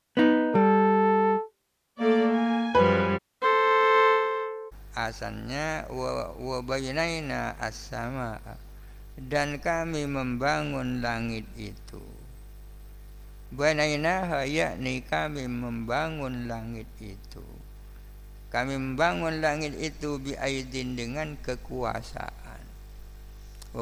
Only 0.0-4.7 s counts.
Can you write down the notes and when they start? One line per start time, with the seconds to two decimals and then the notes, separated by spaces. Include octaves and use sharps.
0.17 B3 D#4
0.55 G3 A4
1.99 A3 A#3 A4 D5
2.34 G#5
2.75 F#2 F3 G3 B4
3.42 A4 C5